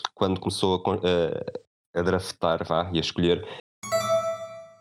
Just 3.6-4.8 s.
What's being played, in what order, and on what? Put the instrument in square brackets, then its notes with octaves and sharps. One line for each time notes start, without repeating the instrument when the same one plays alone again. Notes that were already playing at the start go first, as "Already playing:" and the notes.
[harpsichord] C#6
E5
D6